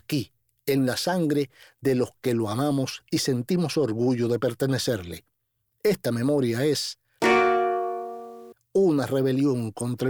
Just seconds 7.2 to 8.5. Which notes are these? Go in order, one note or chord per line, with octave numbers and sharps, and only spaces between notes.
A#3 F#4 D5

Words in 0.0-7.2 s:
aquí, en la sangre de los que lo amamos y sentimos orgullo de pertenecerle. Esta memoria es